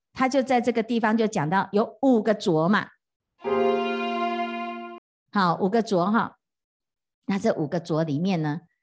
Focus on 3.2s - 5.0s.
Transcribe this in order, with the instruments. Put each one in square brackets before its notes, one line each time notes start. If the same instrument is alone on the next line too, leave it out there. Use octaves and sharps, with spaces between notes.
[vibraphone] A#3 [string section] F4 [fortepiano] G4 G#4 C5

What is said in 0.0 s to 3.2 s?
他就在这个地方就讲到有五个浊嘛，